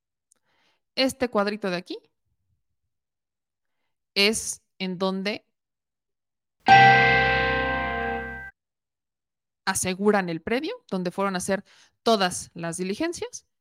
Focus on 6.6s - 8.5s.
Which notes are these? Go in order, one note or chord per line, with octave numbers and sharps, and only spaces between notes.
C2 A#3 C4 G5 G6 B6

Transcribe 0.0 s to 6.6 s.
este cuadrito de aquí es en donde